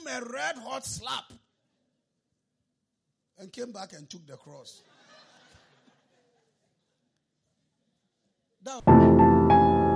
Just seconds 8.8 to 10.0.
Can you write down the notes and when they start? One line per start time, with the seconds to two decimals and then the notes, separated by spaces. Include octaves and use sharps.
8.87 F2 C3 E3 A3 A5
9.19 A5
9.50 G#5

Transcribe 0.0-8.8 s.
a red hot slap and came back and took the cross. that